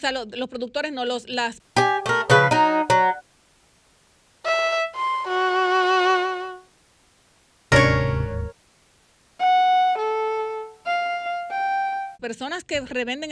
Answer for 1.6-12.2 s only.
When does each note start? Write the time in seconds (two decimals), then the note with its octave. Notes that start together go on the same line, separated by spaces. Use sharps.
1.76 G4 G#5
2.06 A3 A#4
2.30 C#3 F3 B4
2.51 F#3 D#4
2.90 F#3
4.45 E5
4.96 C6
5.28 F#4
7.72 D1 D#2 G#2 C3 C#4 D4 A#4 C#5
9.40 F#5
9.98 A4
10.86 F5
11.50 G5